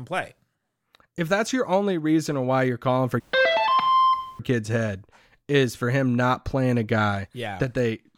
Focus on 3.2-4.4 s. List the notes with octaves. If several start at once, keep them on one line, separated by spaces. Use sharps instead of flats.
C5
E5
A5
C6
C6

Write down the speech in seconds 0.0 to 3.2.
play. if that's your only reason why you're calling for